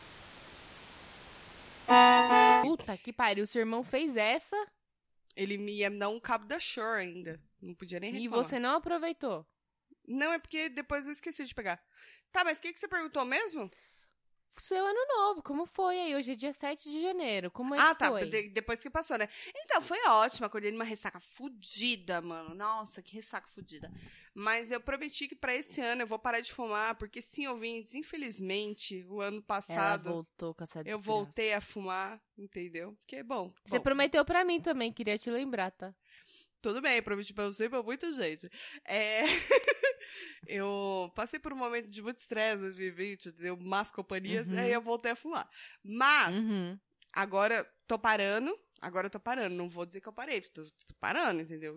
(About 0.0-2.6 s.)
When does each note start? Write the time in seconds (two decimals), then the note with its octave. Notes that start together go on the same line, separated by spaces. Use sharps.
1.89 B3 A#5
2.30 B3 A4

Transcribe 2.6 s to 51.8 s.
Puta que pariu, seu irmão fez essa Ele me ia me dar um cabo da Shure ainda. Não podia nem e reclamar. você não aproveitou. Não, é porque depois eu esqueci de pegar. Tá, mas o que, que você perguntou mesmo? Seu ano novo, como foi aí? Hoje é dia 7 de janeiro. Como é ah, que tá. foi? de- depois que passou, né? Então, foi ótimo. Acordei numa ressaca fudida, mano. Nossa, que ressaca fudida. Mas eu prometi que pra esse ano eu vou parar de fumar, porque sim, ouvintes, infelizmente, o ano Ela passado voltou com essa eu desgraça. voltei a fumar, entendeu? Porque, bom. Você bom, prometeu pra mim também, queria te lembrar, tá? Tudo bem, prometi pra você e pra muita gente. É... eu passei por um momento de muito estresse em 2020, deu más companhias, Uhum. aí eu voltei a fumar. Mas, Uhum. agora tô parando, agora eu tô parando. Não vou dizer que eu parei, tô, tô parando, entendeu?